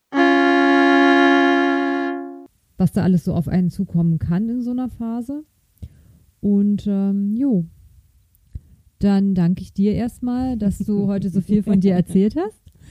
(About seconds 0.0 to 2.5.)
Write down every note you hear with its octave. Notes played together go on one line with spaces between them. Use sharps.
C#4 F4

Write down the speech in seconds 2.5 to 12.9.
was da alles so auf einen zukommen kann in so einer Phase. Und ähm, jo, dann danke ich dir erstmal, dass du heute so viel von dir erzählt hast.